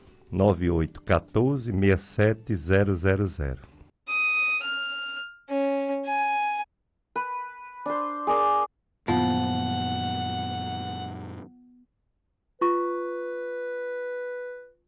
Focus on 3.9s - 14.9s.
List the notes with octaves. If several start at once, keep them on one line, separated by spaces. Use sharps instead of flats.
D#6
F6
C#4
G#5
B4
D4 C5
G#4 A#4 D5
F#2 A#2 D#3 F3 B3 F#5
F4 B4 C#6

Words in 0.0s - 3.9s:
9814 67000.